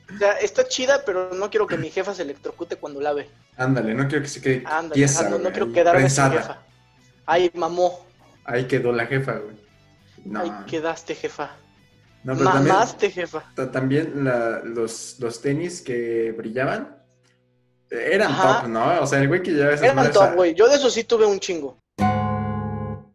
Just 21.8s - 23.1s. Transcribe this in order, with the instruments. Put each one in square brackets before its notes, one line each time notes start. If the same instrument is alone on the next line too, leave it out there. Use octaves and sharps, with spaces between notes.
[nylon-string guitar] D2 G#2 G#3 F#5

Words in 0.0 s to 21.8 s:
O sea, está chida, pero no quiero que mi jefa se electrocute cuando lave. Ándale, no quiero que se quede Ándale, no, quiero ahí quedarme prensada. sin jefa. Ay, mamó. Ahí quedó la jefa, güey. No, Ay, quedaste, jefa. no pero también, Mamaste, jefa. ta- también la- los, los tenis que brillaban eh, eran Ajá. top, ¿no? O sea, el güey que llevaba esas Eran top, güey. Yo de eso sí tuve un chingo.